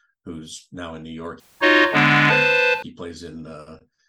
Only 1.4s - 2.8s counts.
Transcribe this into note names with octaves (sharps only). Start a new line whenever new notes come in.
D#4 F4 F#4 C#5 D#5
D3 G#3 B3 D4
B4 C5 A5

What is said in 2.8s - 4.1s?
He plays in uh,